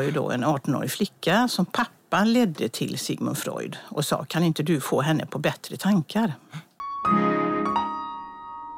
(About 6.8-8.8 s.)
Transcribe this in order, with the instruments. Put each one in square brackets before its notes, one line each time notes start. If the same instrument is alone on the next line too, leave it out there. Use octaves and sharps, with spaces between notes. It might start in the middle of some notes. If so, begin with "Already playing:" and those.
Already playing: [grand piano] C#6
[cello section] C#3 F3 G#3 D#4 [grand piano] D#6
[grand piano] C#6
A#5